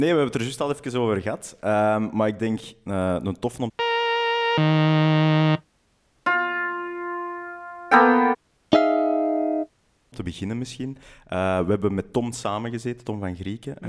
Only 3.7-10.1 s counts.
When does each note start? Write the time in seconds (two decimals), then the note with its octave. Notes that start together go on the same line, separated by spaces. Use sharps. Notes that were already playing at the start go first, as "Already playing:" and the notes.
3.79 A#4
4.57 D#3
6.26 F4
7.91 A#3 B3 A4 G5
8.73 D#4 G#4 E5 F5